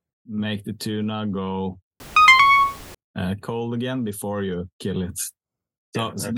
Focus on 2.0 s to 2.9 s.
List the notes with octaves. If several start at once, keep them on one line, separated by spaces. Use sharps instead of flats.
D#6
C6
C#6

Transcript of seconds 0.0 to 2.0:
make the tuna go